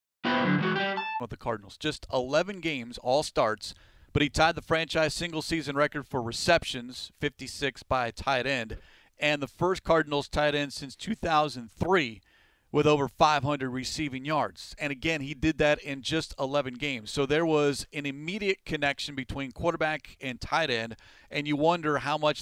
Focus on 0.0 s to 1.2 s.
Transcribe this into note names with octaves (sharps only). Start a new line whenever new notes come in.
B3 E4 F4 G4 B4 C5
D3 F#3
E3 G#3 F#4
G3 G4
A5